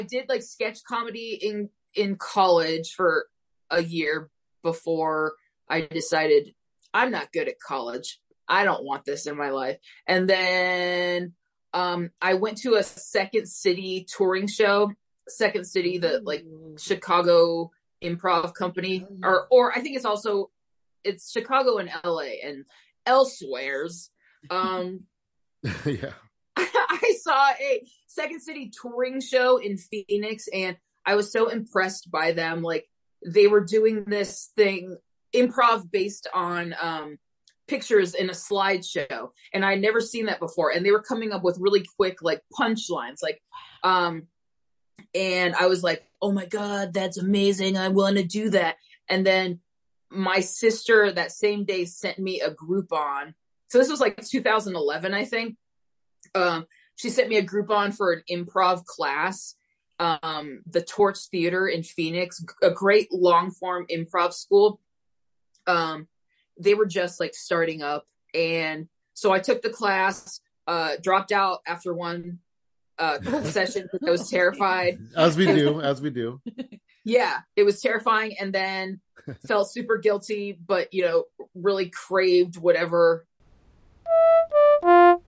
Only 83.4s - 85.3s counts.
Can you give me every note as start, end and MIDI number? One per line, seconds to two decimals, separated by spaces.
84.09 84.40 76
84.53 84.75 74
84.84 85.11 65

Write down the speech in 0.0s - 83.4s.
did like sketch comedy in in college for a year before I decided I'm not good at college. I don't want this in my life. And then um I went to a Second City touring show. Second City, the like Chicago improv company Oh, or or I think it's also it's Chicago and LA and elsewheres. Um yeah. I saw a Second City touring show in Phoenix and I was so impressed by them. Like they were doing this thing improv based on um pictures in a slideshow and I'd never seen that before and they were coming up with really quick like punchlines like um and I was like, "Oh my god, that's amazing. I want to do that." And then my sister that same day sent me a Groupon. So this was like 2011, I think. Um, she sent me a Groupon for an improv class. Um, the Torch Theater in Phoenix, a great long form improv school. Um, they were just like starting up, and so I took the class. Uh, dropped out after one uh, session because I was terrified As we do, as we do. yeah it was terrifying and then felt super guilty but you know really craved whatever